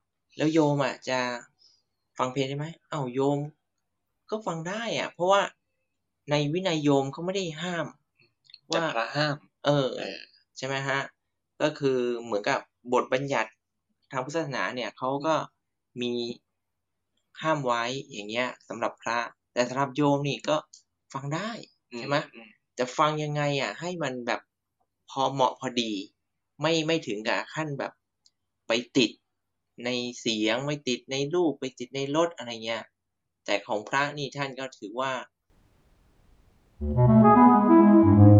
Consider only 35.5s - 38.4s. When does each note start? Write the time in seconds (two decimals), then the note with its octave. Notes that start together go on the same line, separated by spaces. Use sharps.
36.80 D2
36.94 B2
37.08 A3
37.23 G#4
37.36 B3
37.52 G#3
37.69 E4
37.82 G#3
38.04 G2
38.16 G#2